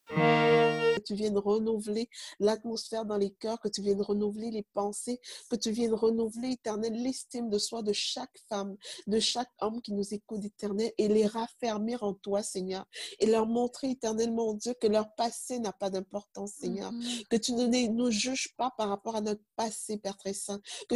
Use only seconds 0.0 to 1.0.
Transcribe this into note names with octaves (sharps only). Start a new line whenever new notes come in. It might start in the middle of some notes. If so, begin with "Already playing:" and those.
D#3 A#3 A#4